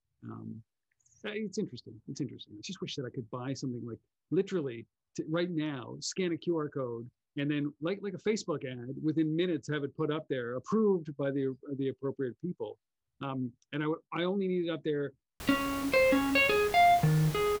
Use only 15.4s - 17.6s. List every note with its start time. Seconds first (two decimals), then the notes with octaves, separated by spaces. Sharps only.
15.49 C#4
15.94 C5
16.12 C#4
16.35 C#5
16.49 G#4
16.74 F5
17.03 D#3
17.35 G#4